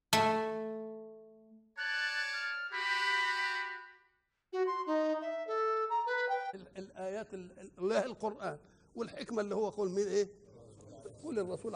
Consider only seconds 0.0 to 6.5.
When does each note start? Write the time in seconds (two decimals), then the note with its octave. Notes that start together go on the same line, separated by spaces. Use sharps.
0.13 A3
1.78 C#5 D5 A5 F#6
2.33 F6
2.72 F#4 G4 B5
4.52 F#4
4.67 C6
4.86 D#4
5.21 E5
5.47 A4
5.89 A#5
6.06 B4
6.28 G5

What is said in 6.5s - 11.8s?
الآيات الله القرآن والحكمة اللي هو قول مين إيه؟ قول الرسول